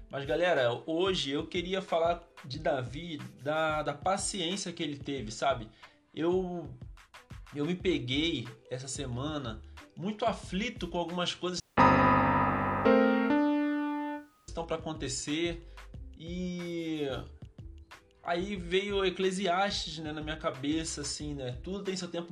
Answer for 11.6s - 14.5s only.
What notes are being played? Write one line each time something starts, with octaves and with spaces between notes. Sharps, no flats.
G1 D#2 C4 A#5 B5 D#6
A3 C4 A#4 C5
D4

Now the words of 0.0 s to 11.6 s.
Mas galera, hoje eu queria falar de Davi, da, da paciência que ele teve, sabe? Eu eu me peguei essa semana muito aflito com algumas coisas